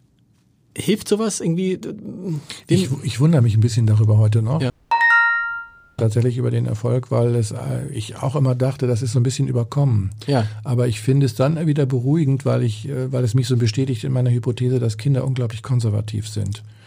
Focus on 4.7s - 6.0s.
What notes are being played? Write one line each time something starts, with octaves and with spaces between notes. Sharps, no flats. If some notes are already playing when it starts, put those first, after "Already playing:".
A#5
A#6
F6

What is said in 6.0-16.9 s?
tatsächlich über den Erfolg, weil es, äh, ich auch immer dachte, das ist so ein bisschen überkommen. Ja. Aber ich finde es dann wieder beruhigend, weil ich, äh, weil es mich so bestätigt in meiner Hypothese, dass Kinder unglaublich konservativ sind